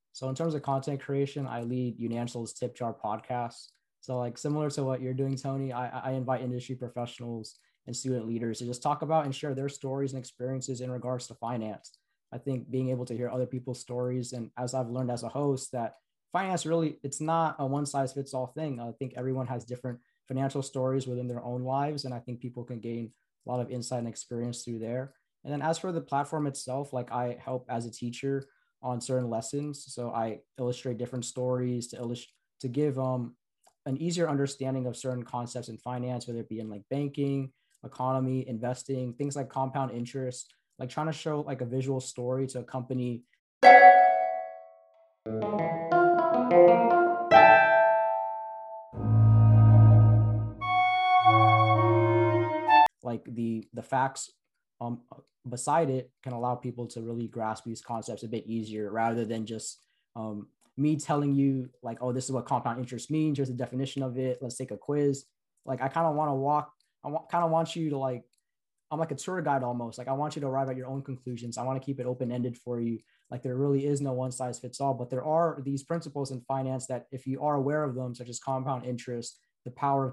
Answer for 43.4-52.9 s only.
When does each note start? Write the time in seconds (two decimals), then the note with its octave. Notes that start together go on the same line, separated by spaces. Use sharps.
43.63 C#5 E5 F#5
45.26 A2
45.42 G#3
45.59 E3
45.92 F4
46.19 E4
46.34 B3
46.51 F3
46.68 A#3
46.90 F4
47.31 E5 G5 A5
48.94 A1 D#4
50.62 F#5 C#6
51.21 A2
51.74 D#4 F4
52.67 F#5 A5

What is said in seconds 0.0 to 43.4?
So in terms of content creation, I lead YouNancial's Tip Jar podcast. So like similar to what you're doing, Tony, I, I invite industry professionals and student leaders to just talk about and share their stories and experiences in regards to finance. I think being able to hear other people's stories, and as I've learned as a host, that finance really it's not a one size fits all thing. I think everyone has different financial stories within their own lives, and I think people can gain a lot of insight and experience through there. And then as for the platform itself, like I help as a teacher on certain lessons, so I illustrate different stories to illustrate to give um an easier understanding of certain concepts in finance, whether it be in like banking, economy, investing, things like compound interest, like trying to show like a visual story to accompany